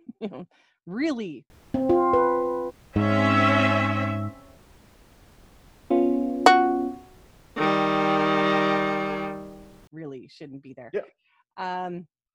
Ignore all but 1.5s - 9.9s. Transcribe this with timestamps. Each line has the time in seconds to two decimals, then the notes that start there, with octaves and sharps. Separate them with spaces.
1.74 C4
1.89 F4
2.13 B4
2.96 G#2 C4 C#4 E5
5.90 B3 C#4 F4
6.46 F#4
7.57 D#3 G3